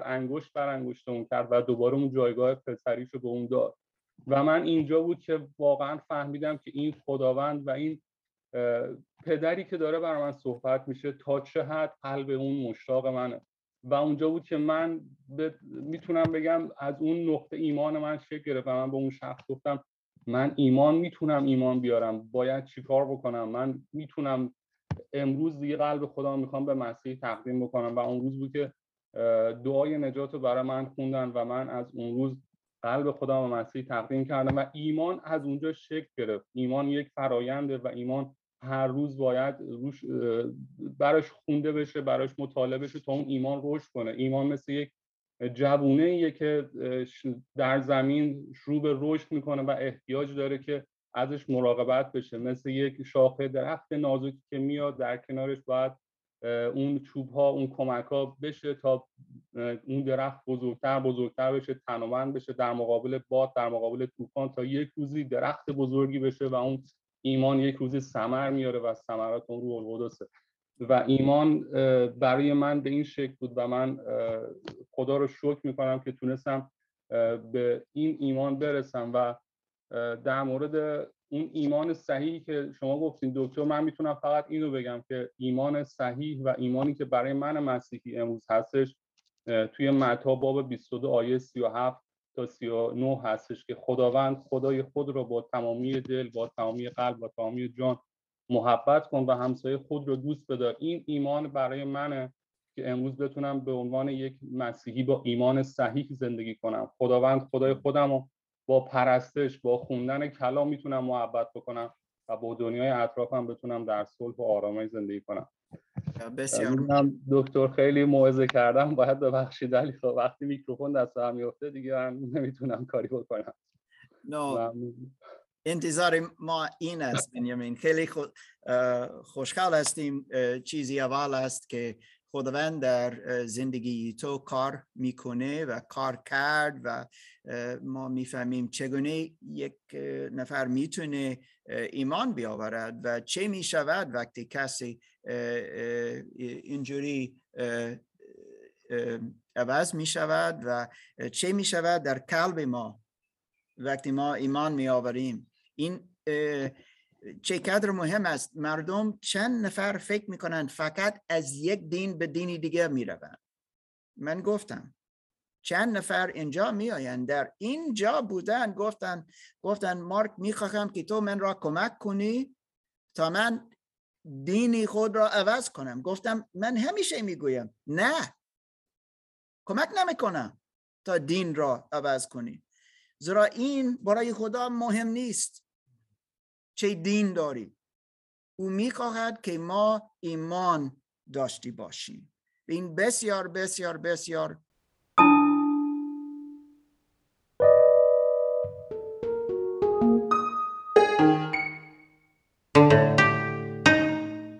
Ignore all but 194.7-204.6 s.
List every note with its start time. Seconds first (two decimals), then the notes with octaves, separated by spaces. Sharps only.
195.18 D4 E4 A5 D#6
197.60 B4 D5 D#5
198.91 A4
199.23 A#4
199.49 F#4
199.82 G#4
200.01 A#3
200.31 D#6
200.96 G#4
201.19 D#3
201.53 C#7
202.75 D3
202.90 A2
203.18 G4
203.86 D#4